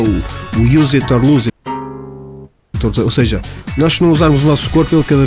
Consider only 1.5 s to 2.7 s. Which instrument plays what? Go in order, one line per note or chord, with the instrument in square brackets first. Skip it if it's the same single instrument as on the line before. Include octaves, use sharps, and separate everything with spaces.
[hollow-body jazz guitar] C#2 C4 G4 G#4 A#5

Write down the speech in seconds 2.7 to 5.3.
it, ou seja, nós se não usarmos o nosso corpo, ele cada